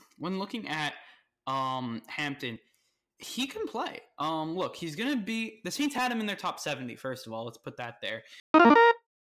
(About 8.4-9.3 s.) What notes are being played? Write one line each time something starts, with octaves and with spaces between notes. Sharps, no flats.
D#4
F4
A#3
D4
A#4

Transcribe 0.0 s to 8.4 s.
when looking at um, Hampton, he can play. Um, look, he's going to be. The Saints had him in their top 70, first of all. Let's put that there.